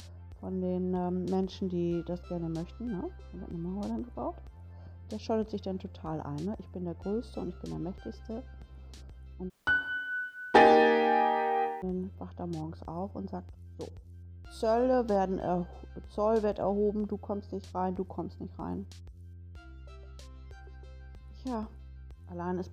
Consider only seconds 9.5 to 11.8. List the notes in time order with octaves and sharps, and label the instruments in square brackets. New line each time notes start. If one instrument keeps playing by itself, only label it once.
[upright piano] F#6
A#3 D#4 G4 G#5 A6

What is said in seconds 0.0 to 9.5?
von den ähm, Menschen, die das gerne möchten. Ne? Da wird eine Mauer dann gebaut. Der schottet sich dann total ein. Ne? Ich bin der Größte und ich bin der Mächtigste. Und